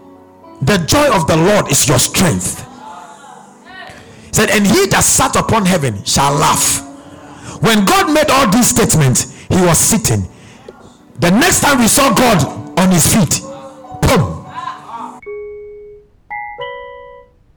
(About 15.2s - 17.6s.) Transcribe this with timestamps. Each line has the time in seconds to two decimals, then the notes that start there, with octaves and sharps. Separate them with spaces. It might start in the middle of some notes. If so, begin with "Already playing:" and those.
15.22 G#4 C#7
16.30 G#5 A#5 B6 C7
16.58 B4 C#5 B5 B6 F#7 G7